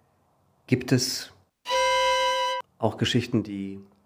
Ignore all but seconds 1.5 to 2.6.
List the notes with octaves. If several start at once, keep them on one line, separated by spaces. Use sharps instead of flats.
C5 B5